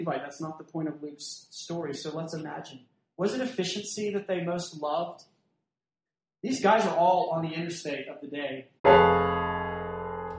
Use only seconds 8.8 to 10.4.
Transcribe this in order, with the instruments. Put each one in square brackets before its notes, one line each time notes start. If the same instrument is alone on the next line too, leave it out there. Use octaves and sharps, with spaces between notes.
[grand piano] F1 G#4 B4 C#5 F5 A5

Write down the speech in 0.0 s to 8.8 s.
Levite. That's not the point of Luke's story. So let's imagine. Was it efficiency that they most loved? These guys are all on the interstate of the day.